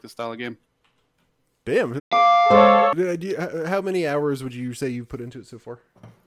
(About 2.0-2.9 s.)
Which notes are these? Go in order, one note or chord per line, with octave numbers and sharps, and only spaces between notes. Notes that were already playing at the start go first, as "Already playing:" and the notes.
F5 D6
G#3 A4 C5 C#5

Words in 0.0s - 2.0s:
this style of game Damn.